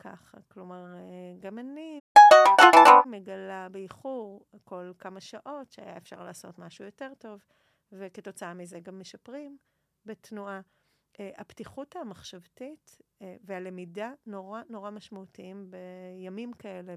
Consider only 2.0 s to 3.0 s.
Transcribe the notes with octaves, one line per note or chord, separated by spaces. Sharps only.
G#5
F#4 D#5
G3
F4 F#4 A4 F#5
E3 A5
B3 C4 D4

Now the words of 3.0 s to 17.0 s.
מגלה באיחור כל כמה שעות שהיה אפשר לעשות משהו יותר טוב, וכתוצאה מזה גם משפרים בתנועה. Uh, הפתיחות המחשבתית uh, והלמידה נורא נורא משמעותיים בימים כאלה,